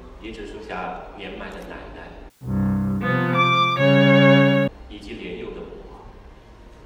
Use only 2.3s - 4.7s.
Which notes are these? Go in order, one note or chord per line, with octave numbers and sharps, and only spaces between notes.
C2 G2
C3 F3 B3
D6
C#3 G3 C#5